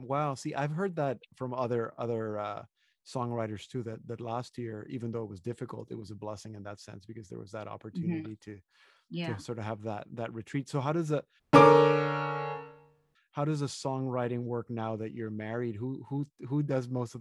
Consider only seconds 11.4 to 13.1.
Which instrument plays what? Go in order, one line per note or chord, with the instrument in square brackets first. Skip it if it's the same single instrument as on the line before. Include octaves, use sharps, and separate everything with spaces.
[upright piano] D3 C#4 A#4 D6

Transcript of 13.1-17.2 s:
how does a songwriting work now that you're married who who who does most of